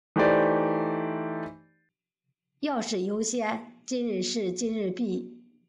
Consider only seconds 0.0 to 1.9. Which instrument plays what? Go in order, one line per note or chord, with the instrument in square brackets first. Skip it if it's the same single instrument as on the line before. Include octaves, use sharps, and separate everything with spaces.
[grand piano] E3 A3 D#4 G4 C5 D5